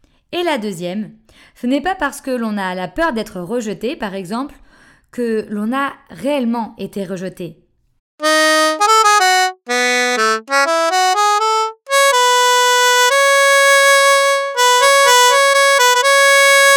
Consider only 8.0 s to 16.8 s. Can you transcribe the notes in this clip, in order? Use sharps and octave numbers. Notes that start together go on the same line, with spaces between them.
D#4
G#4
A4
G#4
F#4
B3
A3
C#4
E4
F#4
G#4
A4
C#5
B4
C#5
B4
C#5
B4
C#5
C#5
B4
B4
C#5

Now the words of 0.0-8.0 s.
Et la deuxième, ce n'est pas parce que l'on a la peur d'être rejeté, par exemple, que l'on a réellement été rejeté.